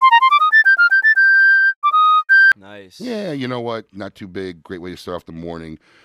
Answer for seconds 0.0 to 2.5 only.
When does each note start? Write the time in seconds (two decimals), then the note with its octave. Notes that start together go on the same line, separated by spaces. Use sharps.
0.02 C6
0.11 A#5
0.21 C6
0.31 D6
0.40 D#6
0.52 A6
0.65 G6
0.78 F6
0.91 G6
1.03 A6
1.16 G6
1.84 D6
1.92 D#6
2.30 G6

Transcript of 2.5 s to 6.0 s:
Nice. Yeah, you know what? Not too big. Great way to start off the morning.